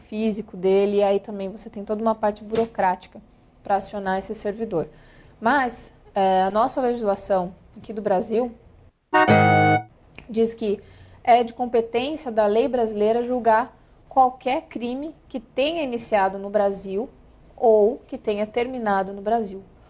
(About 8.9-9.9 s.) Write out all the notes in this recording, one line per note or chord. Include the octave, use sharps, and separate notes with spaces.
D#4 F#4 A#5
G#2 D#3 F#5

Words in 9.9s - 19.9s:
diz que é de competência da lei brasileira julgar qualquer crime que tenha iniciado no Brasil ou que tenha terminado no Brasil,